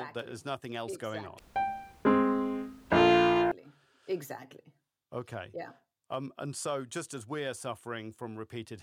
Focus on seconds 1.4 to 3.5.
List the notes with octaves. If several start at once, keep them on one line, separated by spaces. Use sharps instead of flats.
G5
G#3 C4
A#1 F4 A4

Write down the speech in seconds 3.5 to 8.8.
on. Exactly. Okay. Yeah. Um, and so, just as we're suffering from repeated